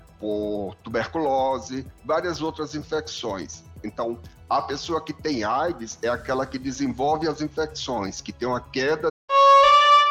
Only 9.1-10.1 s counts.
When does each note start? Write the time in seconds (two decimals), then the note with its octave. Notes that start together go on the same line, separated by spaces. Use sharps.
9.32 C#5
9.63 D5